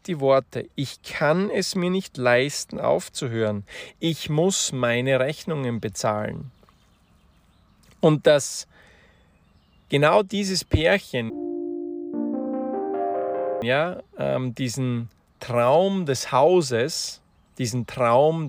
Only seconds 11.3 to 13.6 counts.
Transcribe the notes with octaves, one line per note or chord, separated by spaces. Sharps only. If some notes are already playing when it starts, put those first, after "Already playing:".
Already playing: D4 F4
A#3 D4
C4
C4
D#4 G4
D5 F5
C5 D#5
G#4 C5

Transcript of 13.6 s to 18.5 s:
ja, ähm, diesen Traum des Hauses, diesen Traum,